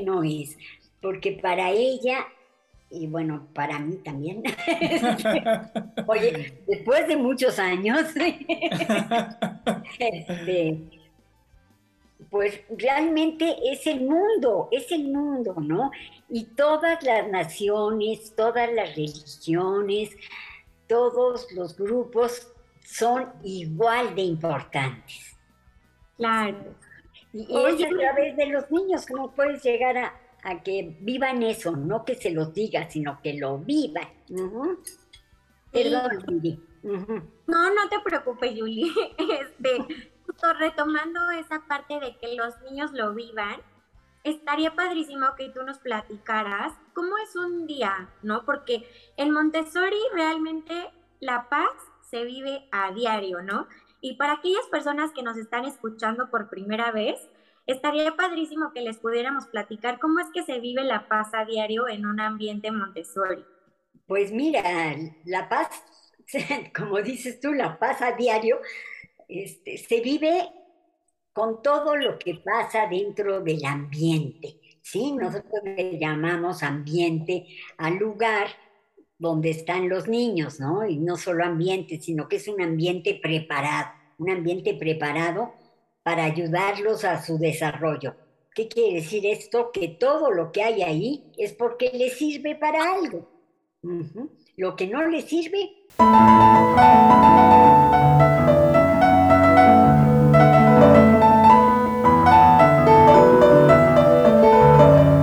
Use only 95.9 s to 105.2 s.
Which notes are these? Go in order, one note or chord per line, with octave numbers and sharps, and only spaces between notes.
A3 B5
A5
A2
B5
A2 A5
E3 B5
E2 F#5
A5
A3
F#2 B5
A5
E3
F#5
B3 A5
D3 A5
D2
F#5
D2
D3 E5
E2
D5
E2
F#2 E5
F#2
F#5
F#2
F#2 E5
E3 E5
F#5
A3
D2
B3
D3
E5
D3 F#5
E5
A3
B4
F#2 D5
A3 E5
A3
A5
A3
A5
B3 B5
B3
B3
E2 B5
E2 F#5
A5
E2
D3 E5
E2
A4
E2
D5
F#3 B4
F#3
D5
D3
E2 E5
E2
D5
E3
A3 D5
A3 A4
B4
D2
B4
F#2 D5
D5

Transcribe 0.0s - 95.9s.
no es, porque para ella, y bueno, para mí también, oye, después de muchos años, este, pues realmente es el mundo, es el mundo, ¿no? Y todas las naciones, todas las religiones, todos los grupos son igual de importantes. Claro. Y es a través de los niños como puedes llegar a, a que vivan eso, no que se los diga, sino que lo vivan. Perdón. No, no te preocupes, Julie. Este, justo retomando esa parte de que los niños lo vivan, estaría padrísimo que tú nos platicaras cómo es un día, ¿no? Porque en Montessori realmente la paz se vive a diario, ¿no? Y para aquellas personas que nos están escuchando por primera vez, estaría padrísimo que les pudiéramos platicar cómo es que se vive la paz a diario en un ambiente Montessori. Pues mira, la paz, como dices tú, la paz a diario, este, se vive con todo lo que pasa dentro del ambiente. ¿sí? Nosotros le llamamos ambiente al lugar donde están los niños, ¿no? Y no solo ambiente, sino que es un ambiente preparado, un ambiente preparado para ayudarlos a su desarrollo. ¿Qué quiere decir esto? Que todo lo que hay ahí es porque les sirve para algo. Lo que no les sirve,